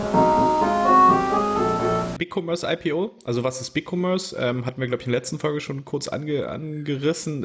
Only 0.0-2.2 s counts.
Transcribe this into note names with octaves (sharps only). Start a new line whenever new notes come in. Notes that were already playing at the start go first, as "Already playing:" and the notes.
Already playing: B1 G#3
B1 D#4
B1
G#3 F4
C4 F#4
B1 G4
G#3 G#4
A#1 A4
A#1 A4